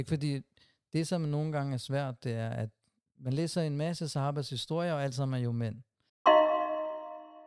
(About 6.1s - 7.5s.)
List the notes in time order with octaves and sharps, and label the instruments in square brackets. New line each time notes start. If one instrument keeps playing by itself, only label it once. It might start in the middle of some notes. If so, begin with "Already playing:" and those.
[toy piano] D#4 D#5 F5 A#5 C6 C#6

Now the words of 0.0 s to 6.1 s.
Ikke fordi det, som nogle gange er svært, det er, at man læser en masse sahabas historier, og alt sammen er jo mænd.